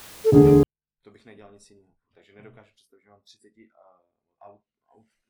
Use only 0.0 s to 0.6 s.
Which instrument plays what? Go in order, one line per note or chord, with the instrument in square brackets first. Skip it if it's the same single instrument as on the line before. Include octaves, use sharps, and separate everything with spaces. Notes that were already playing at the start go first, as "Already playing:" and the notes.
[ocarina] A4
[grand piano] E1 D2 D3 [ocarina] G#4